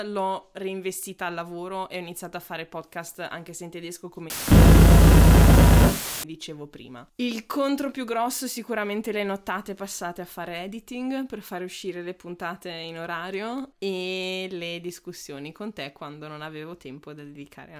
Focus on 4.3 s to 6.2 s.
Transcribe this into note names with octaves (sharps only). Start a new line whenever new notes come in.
G#1 E2 G#2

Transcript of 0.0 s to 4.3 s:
l'ho reinvestita al lavoro e ho iniziato a fare podcast anche se in tedesco come